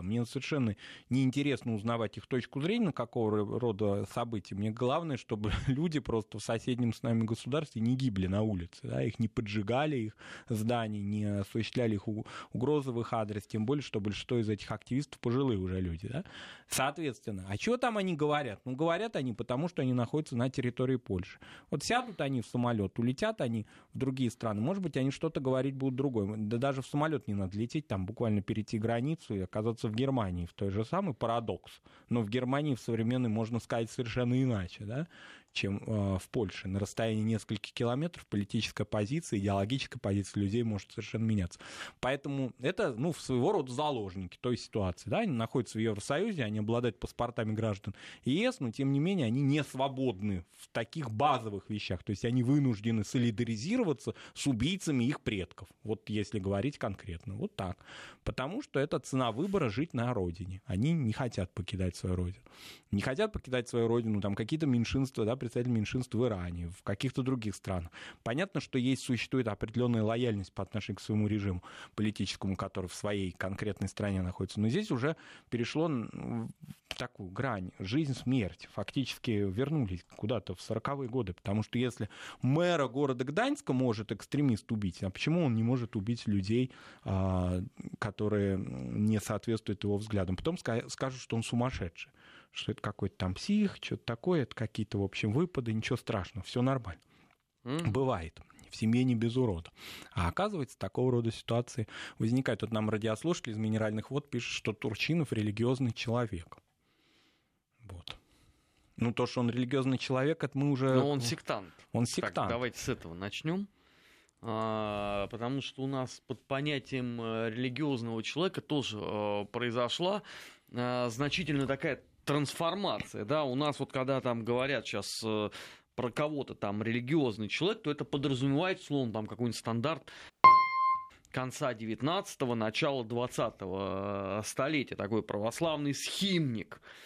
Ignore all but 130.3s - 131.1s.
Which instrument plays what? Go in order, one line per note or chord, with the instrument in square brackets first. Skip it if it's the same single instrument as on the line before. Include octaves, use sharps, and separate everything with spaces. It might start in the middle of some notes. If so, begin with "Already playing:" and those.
[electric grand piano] C6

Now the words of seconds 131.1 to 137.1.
конца 19-го, начала 20-го э, столетия, такой православный схимник,